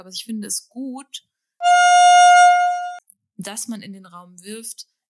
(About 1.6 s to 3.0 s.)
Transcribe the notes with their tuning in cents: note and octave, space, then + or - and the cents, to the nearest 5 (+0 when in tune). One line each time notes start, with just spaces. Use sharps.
F5 +35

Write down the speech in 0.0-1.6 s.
Aber ich finde es gut,